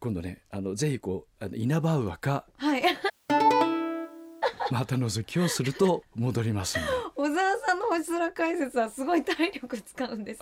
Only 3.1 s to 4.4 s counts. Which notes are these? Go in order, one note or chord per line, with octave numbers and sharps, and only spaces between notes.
D4
A4
B4
E4